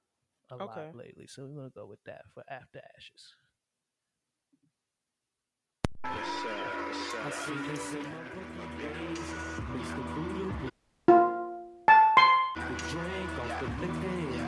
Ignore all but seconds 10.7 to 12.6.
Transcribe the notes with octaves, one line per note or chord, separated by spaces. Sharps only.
F4
A5
C6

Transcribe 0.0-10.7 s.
a Okay. lot lately, so we're gonna go with that for After Ashes. I see this in my